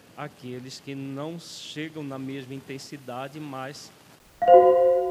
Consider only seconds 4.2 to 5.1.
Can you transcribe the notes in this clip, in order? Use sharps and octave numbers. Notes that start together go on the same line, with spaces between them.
F5
C5
F#4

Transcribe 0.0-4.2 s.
aqueles que não chegam na mesma intensidade, mas